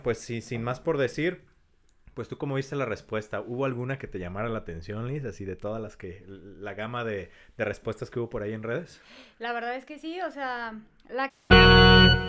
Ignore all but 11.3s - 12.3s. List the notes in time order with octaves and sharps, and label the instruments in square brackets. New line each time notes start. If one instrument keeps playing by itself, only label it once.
[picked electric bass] E1 [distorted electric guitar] F#3 [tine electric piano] F#4 A#4 [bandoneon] F#6